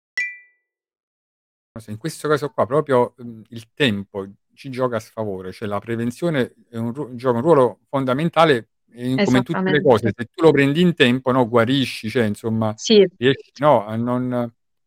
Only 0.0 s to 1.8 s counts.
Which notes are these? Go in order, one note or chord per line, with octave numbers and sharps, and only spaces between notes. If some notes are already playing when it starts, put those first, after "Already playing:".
B6 D7